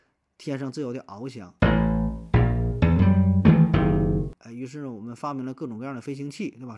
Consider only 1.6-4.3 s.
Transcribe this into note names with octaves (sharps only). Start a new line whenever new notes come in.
A1 A2
A#1 A#2
E2
F#2 G3
D#3 E3 F#3 A3
F#1 C3 D#3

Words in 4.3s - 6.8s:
哎，于是呢，我们发明了各种各样的飞行器，对吧？